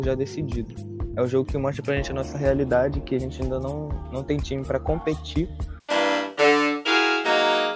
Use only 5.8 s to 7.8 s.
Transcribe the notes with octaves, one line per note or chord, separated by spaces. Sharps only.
G2 E3 A#3 D4 E4
D3
E4 F#4 G#4 A#4 F5
F#3 G#3 A#3 D#4